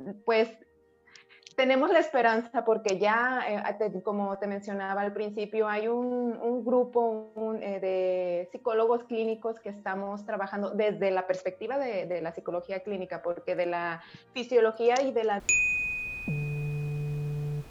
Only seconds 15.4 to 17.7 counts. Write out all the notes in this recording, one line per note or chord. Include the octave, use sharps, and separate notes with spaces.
D#7
D3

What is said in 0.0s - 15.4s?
pues tenemos la esperanza porque ya, eh, como te mencionaba al principio, hay un, grupo eh, de psicólogos clínicos que estamos trabajando desde la perspectiva de, la psicología clínica, porque de la fisiología y de la